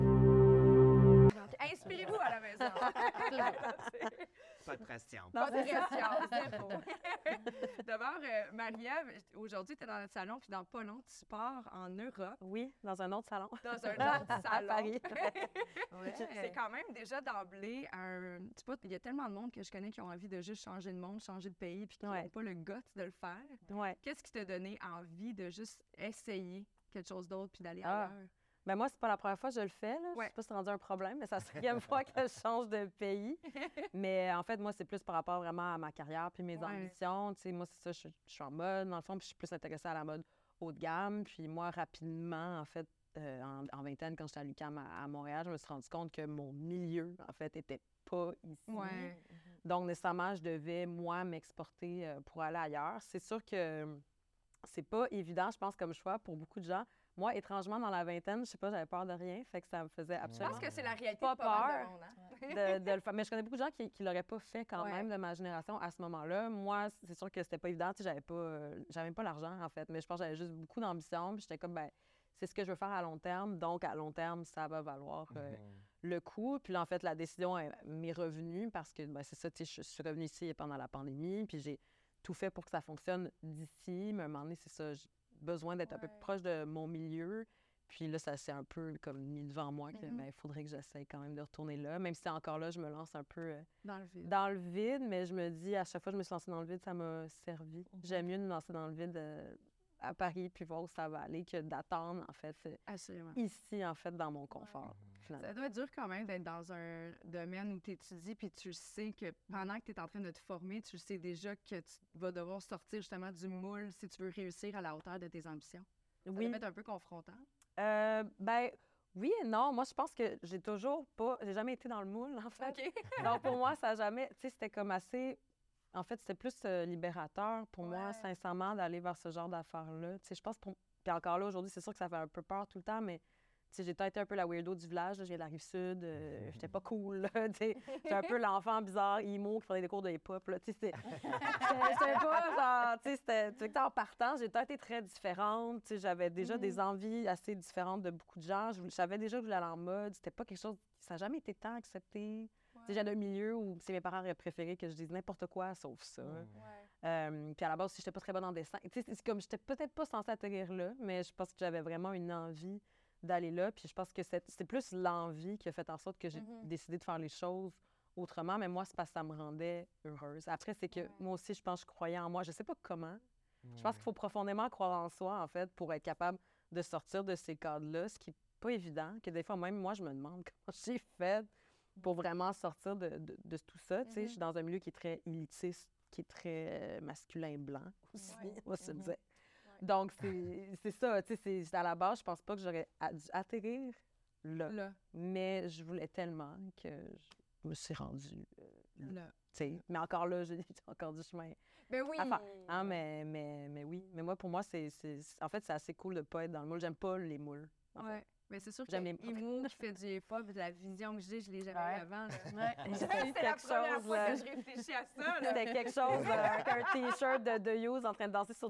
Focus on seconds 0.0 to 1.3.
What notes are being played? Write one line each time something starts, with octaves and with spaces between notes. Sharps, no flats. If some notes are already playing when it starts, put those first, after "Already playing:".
Already playing: C2 C3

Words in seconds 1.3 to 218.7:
Donc, inspirez-vous à la maison. Pas de pression. Pas de pression, zéro. D'abord, euh, Marie-Ève, aujourd'hui, tu es dans notre salon, puis dans pas long, tu pars en Europe, Oui, dans un autre salon. dans un autre À salon. Paris. C'est quand même déjà d'emblée un. Tu sais pas, il y a tellement de monde que je connais qui ont envie de juste changer de monde, changer de pays, puis qui n'ont Ouais. pas le goût de le faire. Ouais. Qu'est-ce qui t'a donné envie de juste essayer quelque chose d'autre puis d'aller Ah. ailleurs? Ben moi, c'est pas la première fois que je le fais. Là. Je Ouais. sais pas si c'est rendu un problème, mais c'est la cinquième fois que je change de pays. Mais en fait, moi, c'est plus par rapport vraiment à ma carrière puis mes Ouais. ambitions. Tu sais, moi, c'est ça, je, je suis en mode, dans le fond, puis je suis plus intéressée à la mode haut de gamme. Puis moi, rapidement, en fait, euh, en, en vingtaine, quand j'étais à l'UQAM à, à Montréal, je me suis rendu compte que mon milieu, en fait, était pas ici. Ouais. Donc, nécessairement, je devais, moi, m'exporter euh, pour aller ailleurs. C'est sûr que euh, c'est pas évident, je pense, comme choix pour beaucoup de gens moi, étrangement, dans la vingtaine, je sais pas, j'avais peur de rien, fait que ça me faisait Je absolument pense que c'est la réalité Pas de pas mal peur. de monde, hein? de, de le faire. Mais je connais beaucoup de gens qui ne l'auraient pas fait quand Ouais. même de ma génération à ce moment-là. Moi, c'est sûr que c'était pas évident. Tu sais, J'avais pas, euh, j'avais pas l'argent, en fait. Mais je pense que j'avais juste beaucoup d'ambition. Puis j'étais comme, ben, c'est ce que je veux faire à long terme. Donc, à long terme, ça va valoir euh, le coup. Puis là, en fait, la décision elle, m'est revenue parce que ben, c'est ça, tu sais, je, je suis revenue ici pendant la pandémie. Puis j'ai tout fait pour que ça fonctionne d'ici. Mais à un moment donné, c'est ça, besoin d'être un peu plus proche de mon milieu. Puis là, ça s'est un peu comme mis devant moi que Mhm. ben, il faudrait que j'essaye quand même de retourner là. Même si encore là, je me lance un peu euh, Dans le vide. dans le vide, mais je me dis, à chaque fois que je me suis lancée dans le vide, ça m'a servi. J'aime mieux me lancer dans le vide euh, à Paris puis voir où ça va aller que d'attendre, en fait, euh, Assurément. ici, en fait, dans mon confort. Ça doit être dur quand même d'être dans un domaine où tu étudies puis tu sais que pendant que tu es en train de te former, tu sais déjà que tu vas devoir sortir justement du moule si tu veux réussir à la hauteur de tes ambitions. Ça Oui. doit être un peu confrontant. Euh, ben, oui et non. Moi, je pense que j'ai toujours pas... J'ai jamais été dans le moule, en fait. Donc, pour moi, ça a jamais... Tu sais, c'était comme assez... En fait, c'était plus euh, libérateur pour moi, sincèrement, d'aller vers ce genre d'affaires-là. Tu sais, je pense pour... Puis encore là, aujourd'hui, c'est sûr que ça fait un peu peur tout le temps, mais... Tu sais, j'ai peut-être été un peu la weirdo du village. là. Je viens de la Rive-Sud. euh, J'étais pas cool, là, tu sais. J'étais un peu l'enfant bizarre, emo, qui faisait des cours de hip-hop, là. Tu sais, c'était... J'étais pas genre... Tu sais, en partant, j'ai peut-être été très différente. Tu sais, j'avais déjà des envies assez différentes de beaucoup de gens. Je voulais- je savais déjà que je voulais aller en mode. C'était pas quelque chose... Ça n'a jamais été tant accepté. Tu sais, j'avais un milieu où c'est mes parents auraient préféré que je dise n'importe quoi sauf ça. Euh, puis à la base, si j'étais pas très bonne en dessin. C'est comme, j'étais peut-être pas censée atterrir là, mais je pense que j'avais vraiment une envie d'aller là. Puis je pense que c'est c'est plus l'envie qui a fait en sorte que j'ai Mhm. décidé de faire les choses autrement. Mais moi, c'est parce que ça me rendait heureuse. Après, c'est que Ouais. moi aussi, je pense que je croyais en moi. Je sais pas comment. Je pense qu'il faut profondément croire en soi, en fait, pour être capable de sortir de ces cadres-là, ce qui n'est pas évident. Que des fois, même moi, je me demande comment j'ai fait pour vraiment sortir de, de- de tout ça. Sais, Mhm. Je suis dans un milieu qui est très élitiste, qui est très euh, masculin blanc aussi, Ouais. on va se Mhm. dire. Donc, c'est ça. Tu sais, c'est- à la base, je pense pas que j'aurais dû atterrir là. Là, Mais je voulais tellement que je me suis rendue. euh, là. sais. Mais encore là, j'ai encore du chemin Ben oui. faire. Ah, mais, mais, mais oui. Mais moi, pour moi, c'est, en fait, c'est assez cool de pas être dans le moule. J'aime pas les moules. en fait. Ouais. Mais c'est sûr que J'aime les- Imo qui fait du hip-hop, de la vision que j'ai, je l'ai jamais Ouais. eu avant. J'ai C'est la première chose. fois euh, que je réfléchis à ça. C'était quelque chose euh, avec un T-shirt de The Hughes en train de danser sur